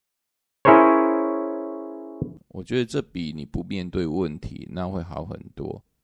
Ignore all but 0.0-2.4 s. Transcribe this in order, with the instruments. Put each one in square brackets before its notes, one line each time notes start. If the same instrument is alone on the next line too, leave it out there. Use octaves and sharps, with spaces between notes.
[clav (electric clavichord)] C#4 E4 G#4 A#4 C5 C#5